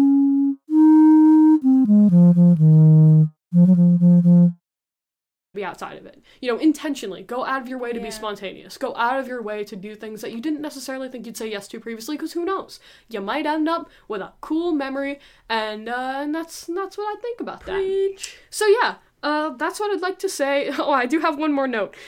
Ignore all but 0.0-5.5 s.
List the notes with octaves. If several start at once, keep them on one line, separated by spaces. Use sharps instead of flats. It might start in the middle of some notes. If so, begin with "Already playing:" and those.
Already playing: C#4
D#4
C4
G#3
F3
F3
D#3
F3
F#3
F3
F3
F3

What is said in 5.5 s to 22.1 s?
be outside of it. You know, intentionally go out of your way to be spontaneous. Go out of your way to do things that you didn't necessarily think you'd say yes to previously. Because who knows? You might end up with a cool memory, and uh, and that's that's what I think about that. So yeah, uh, that's what I'd like to say. Oh, I do have one more note.